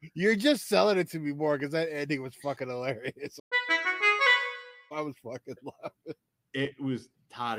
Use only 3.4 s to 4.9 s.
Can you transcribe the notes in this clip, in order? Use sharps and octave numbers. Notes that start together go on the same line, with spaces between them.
B4
E4
F#4
G#4
C#5
B4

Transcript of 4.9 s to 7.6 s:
I was fucking laughing. It was Todd.